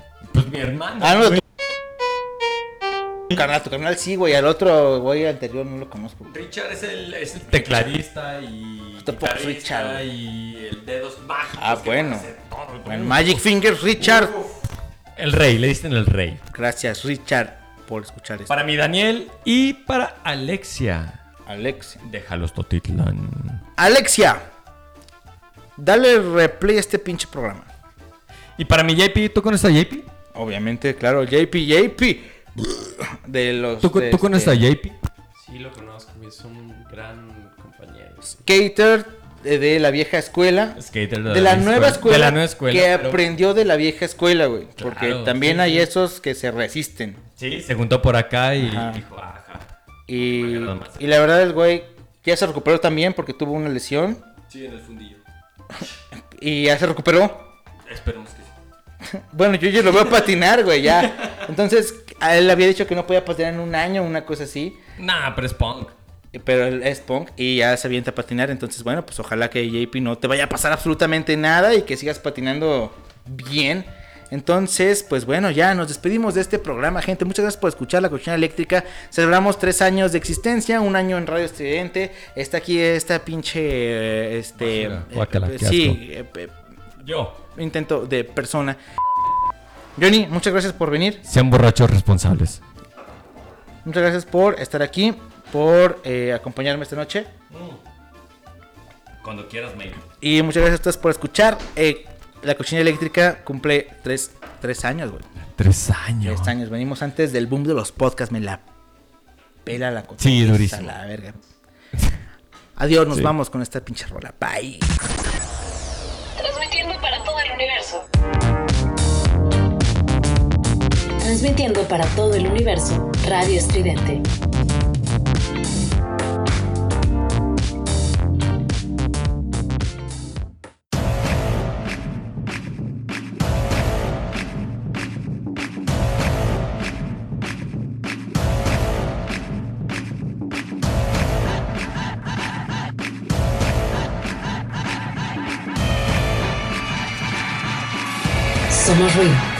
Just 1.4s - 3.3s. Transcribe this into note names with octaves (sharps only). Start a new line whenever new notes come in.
C#5
B4
A#4
G4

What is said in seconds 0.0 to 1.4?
Pues mi hermano. Ah, no, de güey.